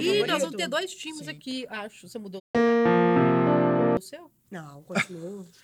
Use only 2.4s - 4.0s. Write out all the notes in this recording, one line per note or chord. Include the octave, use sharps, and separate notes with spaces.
A#3
F3
C3
D4
A#3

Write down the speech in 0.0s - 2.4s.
Ih, nós vamos ter dois times Sim. aqui, acho. Você mudou